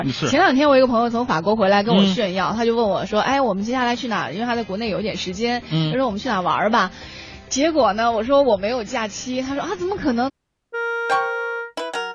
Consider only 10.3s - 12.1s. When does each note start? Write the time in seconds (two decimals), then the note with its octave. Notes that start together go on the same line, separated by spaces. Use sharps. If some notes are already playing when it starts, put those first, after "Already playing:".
10.74 A#4
11.10 C5 G5 C#6
11.77 E4 B4
11.93 F#3 A#4